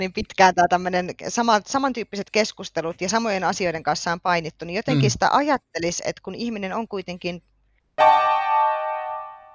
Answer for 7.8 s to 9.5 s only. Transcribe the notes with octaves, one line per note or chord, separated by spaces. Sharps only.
D#5 F#5 G5 A5 C#6 D6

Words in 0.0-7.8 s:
niin pitkään tämä tämmöinen sama, samantyyppiset keskustelut ja samojen asioiden kanssa on painittu, niin jotenkin mm. sitä ajattelisi, että kun ihminen on kuitenkin